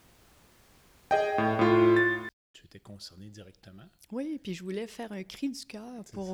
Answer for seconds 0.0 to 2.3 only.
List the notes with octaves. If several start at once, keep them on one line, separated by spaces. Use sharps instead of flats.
G#4 D#5 G5
A2
A2 F4
A6